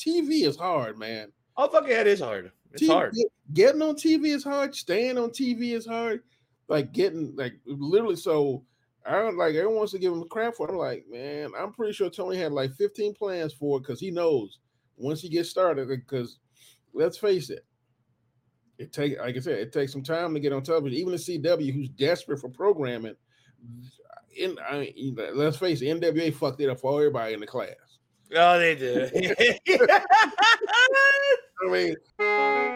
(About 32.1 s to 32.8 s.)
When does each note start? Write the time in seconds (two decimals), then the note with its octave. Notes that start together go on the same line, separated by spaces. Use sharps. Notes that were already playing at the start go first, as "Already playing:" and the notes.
32.19 G#3 G#4
32.36 C#4
32.53 B3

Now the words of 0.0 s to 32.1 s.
TV is hard, man. Oh fuck yeah, it is hard. It's TV hard. Getting on TV is hard. Staying on TV is hard. Like getting like literally. So I don't like everyone wants to give him crap for. It. I'm like, man, I'm pretty sure Tony had like 15 plans for it because he knows once he gets started. Because let's face it, it take like I said, it takes some time to get on television. Even the CW, who's desperate for programming, in I mean, let's face it, NWA fucked it up for everybody in the class. Oh, they do. I mean,